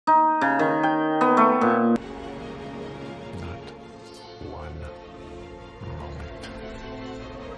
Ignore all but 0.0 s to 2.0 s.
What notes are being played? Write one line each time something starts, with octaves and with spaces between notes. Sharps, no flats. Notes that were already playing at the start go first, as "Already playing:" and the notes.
D#4
C#3
D#3
G5
B3
A3
A#2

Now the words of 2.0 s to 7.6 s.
Not one moment.